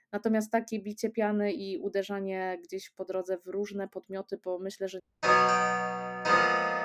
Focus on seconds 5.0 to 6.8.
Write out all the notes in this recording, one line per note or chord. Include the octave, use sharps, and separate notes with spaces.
B2 F#3 B3 D#4 G#5
G5
A#2 F3 G#3 B3 D#4